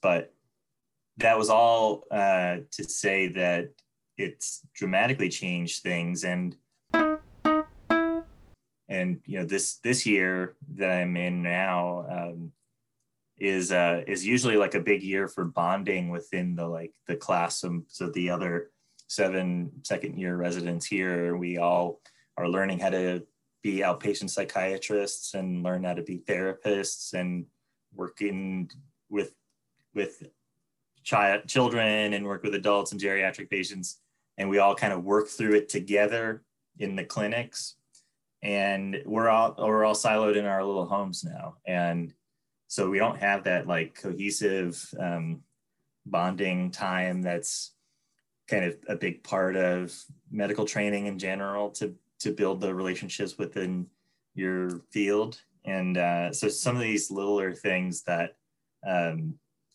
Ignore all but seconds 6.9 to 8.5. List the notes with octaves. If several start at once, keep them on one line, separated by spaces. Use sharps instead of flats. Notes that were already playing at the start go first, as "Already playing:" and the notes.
E4
D#4
D#4
E4